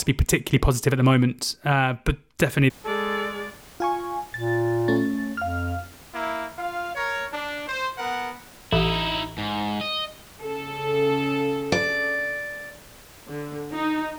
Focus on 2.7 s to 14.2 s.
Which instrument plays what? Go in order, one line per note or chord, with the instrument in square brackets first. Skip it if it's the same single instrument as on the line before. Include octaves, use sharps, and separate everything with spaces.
[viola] G#3 D5 [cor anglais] A4
[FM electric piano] F4 G#5 C#6
[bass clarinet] A#2 [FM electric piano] A6
[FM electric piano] A3 C#4 A6
[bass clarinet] F2 [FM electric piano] F5 F6
[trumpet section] A#3 E4
F4 F5
A#4 C#5
D4
C5
B3 A#4 F#5
[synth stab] A1 [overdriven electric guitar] D#4 E4
[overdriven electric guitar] G#2
D#5
[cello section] C#3 A4
[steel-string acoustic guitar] D5
[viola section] D3
D#4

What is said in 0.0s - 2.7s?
be particularly positive at the moment. Uh, but definitely